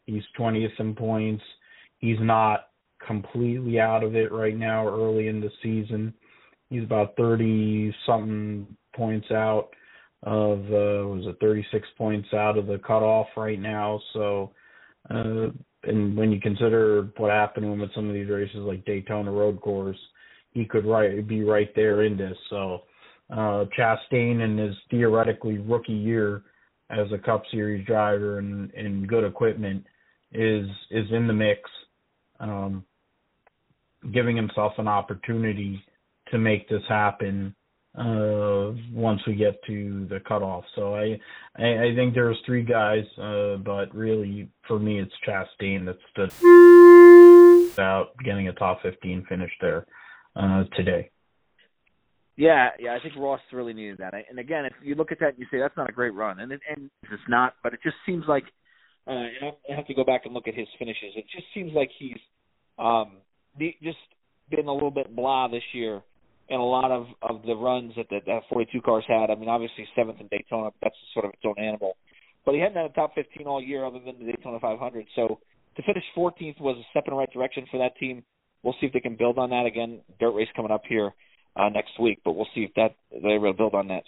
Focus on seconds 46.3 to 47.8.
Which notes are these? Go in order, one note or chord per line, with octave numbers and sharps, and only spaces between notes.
F4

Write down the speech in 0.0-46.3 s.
He's 20th in points. He's not completely out of it right now early in the season. He's about 30 something points out of uh was it 36 points out of the cutoff right now. So uh and when you consider what happened at some of these races like Daytona Road Course, he could right be right there in this. So uh, Chastain in his theoretically rookie year as a Cup Series driver and, and good equipment is is in the mix, um, giving himself an opportunity to make this happen uh, once we get to the cutoff. So I, I, I think there's three guys, uh, but really for me it's Chastain that stood